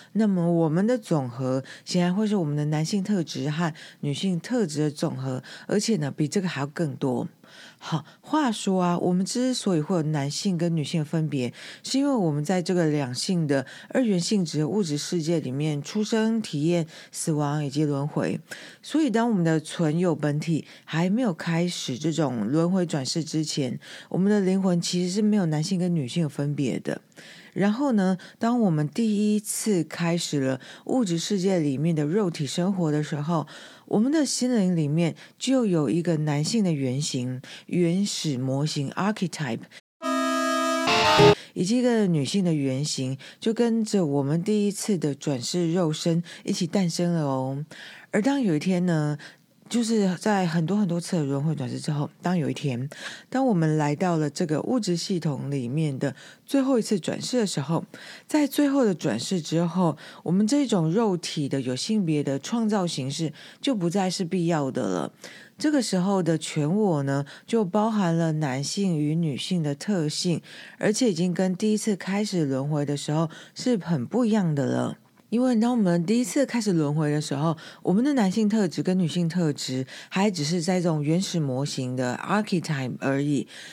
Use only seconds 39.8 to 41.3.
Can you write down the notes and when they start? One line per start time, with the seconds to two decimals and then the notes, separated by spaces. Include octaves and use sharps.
40.03 C4 E4 D#5
40.87 A3 D4 F4
41.04 G2 D#4 D#5
41.18 C3 E3 G#4 D5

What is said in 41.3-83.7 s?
以及一个女性的原型，就跟着我们第一次的转世肉身一起诞生了哦。而当有一天呢，就是在很多很多次的轮回转世之后，当有一天，当我们来到了这个物质系统里面的最后一次转世的时候，在最后的转世之后，我们这种肉体的有性别的创造形式就不再是必要的了。这个时候的全我呢，就包含了男性与女性的特性，而且已经跟第一次开始轮回的时候是很不一样的了。因为当我们第一次开始轮回的时候，我们的男性特质跟女性特质还只是在这种原始模型的 archetype 而已。